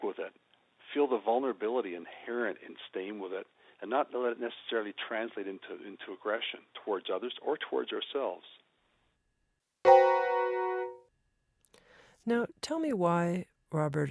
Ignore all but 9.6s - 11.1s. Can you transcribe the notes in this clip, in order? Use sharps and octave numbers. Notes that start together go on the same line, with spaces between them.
F#4 B4 C5 G5 A#5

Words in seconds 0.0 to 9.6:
with it, feel the vulnerability inherent in staying with it, and not let it necessarily translate into, into aggression towards others or towards ourselves.